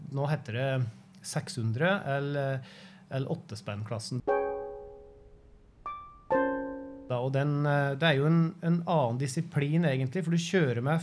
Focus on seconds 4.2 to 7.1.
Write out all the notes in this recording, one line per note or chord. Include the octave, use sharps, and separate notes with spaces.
G#4 B4 C#5 G5 G#5
D6
C#4 A#4 C5 A5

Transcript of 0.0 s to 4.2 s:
nå heter det 600 eller, eller 8-spennklassen.